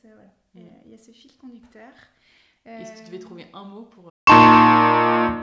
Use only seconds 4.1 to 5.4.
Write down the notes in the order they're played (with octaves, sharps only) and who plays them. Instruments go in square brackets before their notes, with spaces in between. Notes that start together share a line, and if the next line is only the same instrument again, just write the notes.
[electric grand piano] A#2 D#4 E7 [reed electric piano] A5 C6 C#6